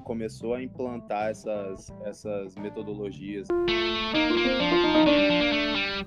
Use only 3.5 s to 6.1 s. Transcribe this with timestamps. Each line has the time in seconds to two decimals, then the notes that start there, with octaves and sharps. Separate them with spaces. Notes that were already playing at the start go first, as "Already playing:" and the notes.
Already playing: F4
3.68 A3
4.13 A#3 D#4
4.30 F4
4.37 A#3
4.45 C4
4.60 F3 D4
4.71 F4
4.84 D#4
4.95 D#4
5.06 D#3 D4
5.18 G3
5.29 F3
5.41 A#3
5.52 A3
5.75 G3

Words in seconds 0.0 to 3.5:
começou a implantar essas, essas metodologias